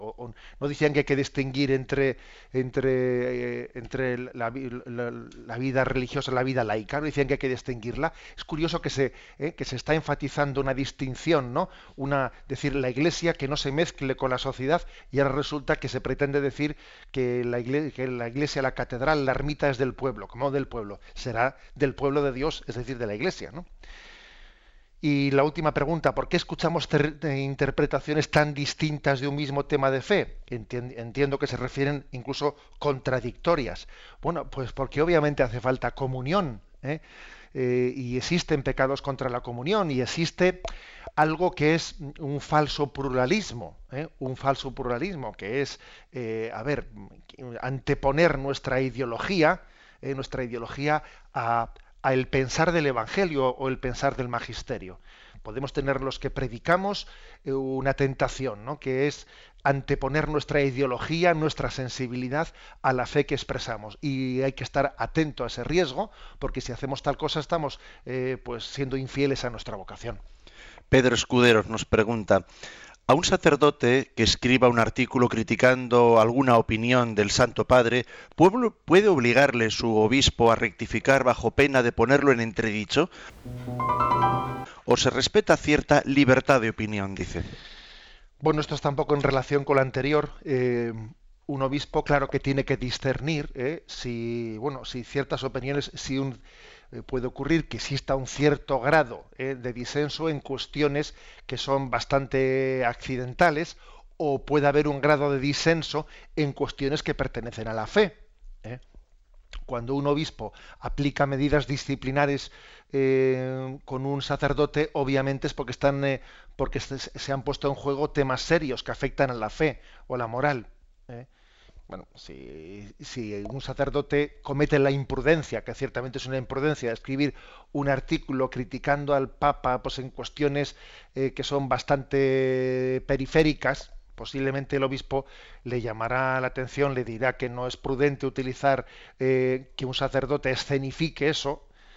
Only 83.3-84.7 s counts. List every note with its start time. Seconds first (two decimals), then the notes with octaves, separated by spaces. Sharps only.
83.45 B2
83.67 B2
83.80 C6
83.89 B2 B5 D6
84.00 C6 E6
84.10 B2 B5 D6
84.22 G5 B5
84.32 C3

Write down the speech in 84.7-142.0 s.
¿O se respeta cierta libertad de opinión? Dice. Bueno, esto está un poco en relación con lo anterior. Eh, un obispo, claro que tiene que discernir eh, si, bueno, si ciertas opiniones, si un, puede ocurrir que exista un cierto grado de disenso en cuestiones que son bastante accidentales o puede haber un grado de disenso en cuestiones que pertenecen a la fe. Cuando un obispo aplica medidas disciplinares con un sacerdote, obviamente es porque están porque se, han puesto en juego temas serios que afectan a la fe o a la moral. Bueno, si, un sacerdote comete la imprudencia, que ciertamente es una imprudencia, de escribir un artículo criticando al Papa pues, en cuestiones eh, que son bastante periféricas, posiblemente el obispo le llamará la atención, le dirá que no es prudente utilizar eh, que un sacerdote escenifique eso